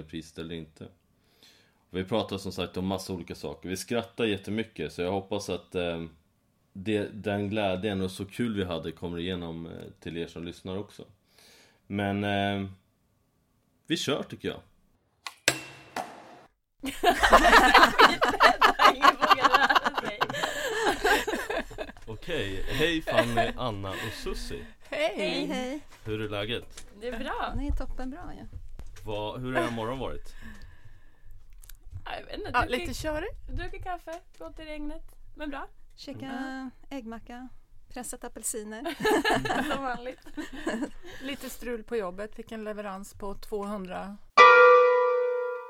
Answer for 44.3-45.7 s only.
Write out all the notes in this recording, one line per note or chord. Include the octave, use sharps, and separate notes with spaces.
A#4 B4 D6